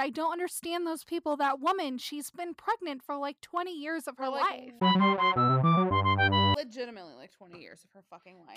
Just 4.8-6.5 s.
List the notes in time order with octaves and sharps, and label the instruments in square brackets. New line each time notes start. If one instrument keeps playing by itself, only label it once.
[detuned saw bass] F#3 [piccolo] B5
[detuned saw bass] F#3
[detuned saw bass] G3 [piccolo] C6
[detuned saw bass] F#3 [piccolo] C6
[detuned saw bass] B2 [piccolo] E6
[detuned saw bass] C3
[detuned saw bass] E3 [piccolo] D6
[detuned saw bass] F#3
[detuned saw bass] G2 [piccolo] C6
[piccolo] C6
G5
B5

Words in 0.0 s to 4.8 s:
I don't understand those people. That woman, she's been pregnant for like 20 years of her like life.